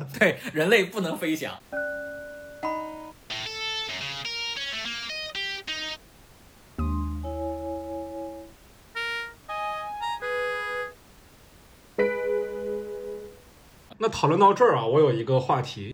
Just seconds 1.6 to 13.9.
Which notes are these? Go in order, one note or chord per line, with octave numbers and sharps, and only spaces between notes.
C#4 D5 F#6
D#4 F#5 B5
A2
A4
F#2
C#3
A#4
C#4
A3
A#3
D#5
G4
D#4
D#2 G#3 D4 C6 D#6
E4 C#5 G#5
A#4
D#5 G#5
A#5
G#4 B4
G#3 B4 B6 D7